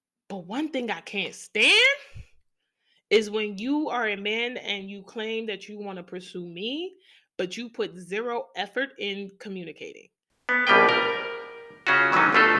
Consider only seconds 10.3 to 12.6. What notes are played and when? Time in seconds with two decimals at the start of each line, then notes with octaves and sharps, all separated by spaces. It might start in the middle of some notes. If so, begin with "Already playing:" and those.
10.49 B3
10.67 A#1 B2 G3 A#3 B4 G5
10.89 A#4
11.87 C#3 C#4 F4 F#4
12.12 D#3 E3 F#3 A3 C#4 D#4
12.32 G1 B2 A3 F4 A4